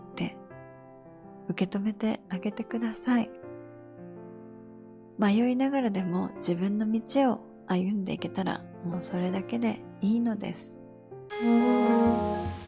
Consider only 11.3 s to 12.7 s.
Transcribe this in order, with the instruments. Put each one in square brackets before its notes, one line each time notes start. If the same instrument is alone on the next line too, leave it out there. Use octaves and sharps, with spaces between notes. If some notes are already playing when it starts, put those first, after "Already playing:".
Already playing: [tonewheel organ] G#4
[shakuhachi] A#3
[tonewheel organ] G#3 [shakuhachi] B3
[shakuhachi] A#3
[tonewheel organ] F2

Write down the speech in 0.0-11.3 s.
て受け止めてあげてください。迷いながらでも自分の道を歩んでいけたらもうそれだけでいいのです。